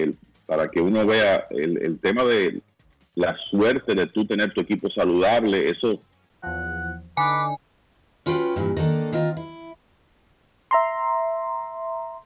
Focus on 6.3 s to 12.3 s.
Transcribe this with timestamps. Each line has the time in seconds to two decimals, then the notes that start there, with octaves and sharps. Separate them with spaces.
6.43 E2 F3 F#5
7.17 D3 D4 D#4 B4 G#5 D6
8.26 C#4 F4 F#4 B4 G5
8.56 G2 A#2 E3
8.77 D#3 A#3 D4 A4
9.12 D#3 C4 F4 A#4
9.37 E4
10.71 E5 A#5 C6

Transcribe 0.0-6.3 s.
para que uno vea el, tema de la suerte de tú tener tu equipo saludable, eso